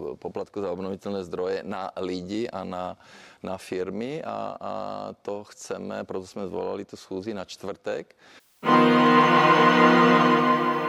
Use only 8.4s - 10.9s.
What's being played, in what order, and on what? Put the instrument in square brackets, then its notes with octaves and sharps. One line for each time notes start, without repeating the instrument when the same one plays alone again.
[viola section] D#3 F3 B3 C6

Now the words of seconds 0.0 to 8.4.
poplatků za obnovitelné zdroje na lidi a na, na firmy a, a to chceme, proto jsme zvolali tu schůzi na čtvrtek